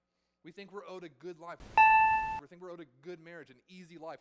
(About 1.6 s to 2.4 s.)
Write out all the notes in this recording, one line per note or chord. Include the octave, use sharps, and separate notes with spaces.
A5